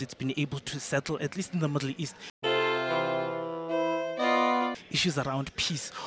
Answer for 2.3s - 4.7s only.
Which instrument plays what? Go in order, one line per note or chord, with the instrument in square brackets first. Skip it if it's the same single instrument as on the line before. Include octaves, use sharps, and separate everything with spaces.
[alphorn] C3 [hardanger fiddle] F4 C5 [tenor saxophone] A4
[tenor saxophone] E3
[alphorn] E4 [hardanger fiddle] C5
[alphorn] B3 [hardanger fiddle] F4 D5 [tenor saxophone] D#5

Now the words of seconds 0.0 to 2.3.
It's been able to settle, at least in the Middle East,